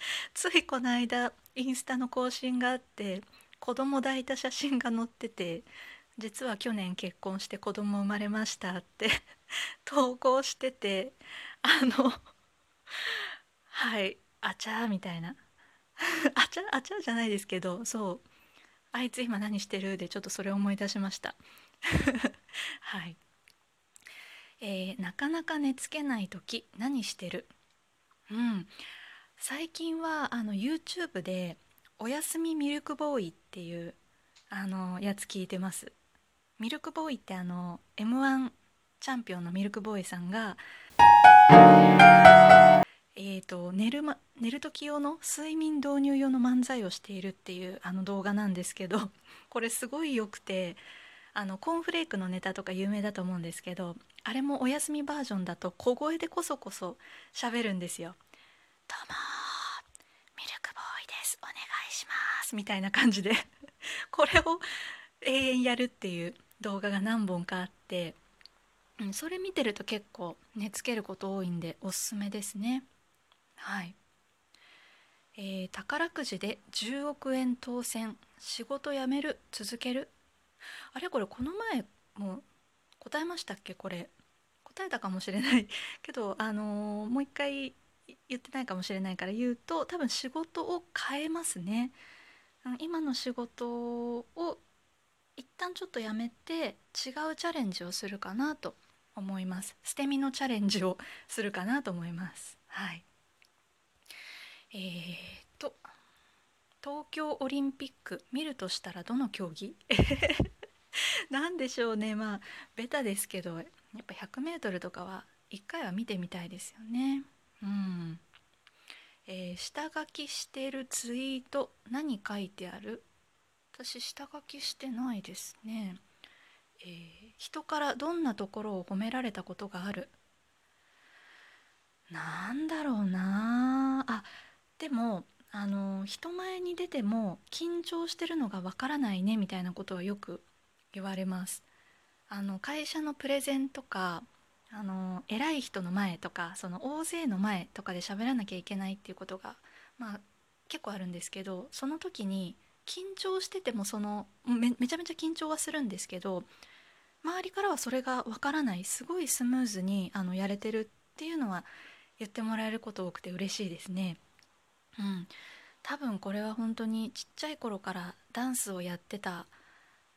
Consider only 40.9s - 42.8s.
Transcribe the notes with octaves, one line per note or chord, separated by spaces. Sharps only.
G#5 A#5
F#5 G#5
D3 F#3 A#3 D#4
F5 G5
E5 F#5
E5 F#5